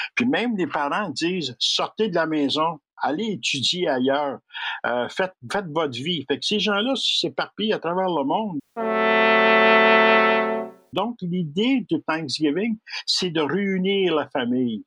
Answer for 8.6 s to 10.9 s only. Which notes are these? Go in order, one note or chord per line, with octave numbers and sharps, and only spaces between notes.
C3 F#3 A3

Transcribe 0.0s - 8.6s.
Puis même les parents disent, sortez de la maison, allez étudier ailleurs, euh, faites, faites votre vie. Fait que ces gens-là s'éparpillent à travers le monde.